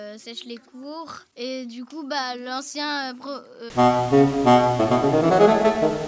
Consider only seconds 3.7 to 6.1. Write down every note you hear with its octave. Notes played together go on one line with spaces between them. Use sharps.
B2
C#3
B2
A2
B2
C#3
D#3
E3
F#3
G#3
A3
A3
D#3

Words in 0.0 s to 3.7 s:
sèche les cours. Et du coup bah l'ancien